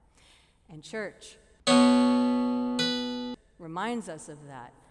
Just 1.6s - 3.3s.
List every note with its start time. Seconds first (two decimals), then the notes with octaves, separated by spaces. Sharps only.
1.67 B2 B3 C#5
2.79 B4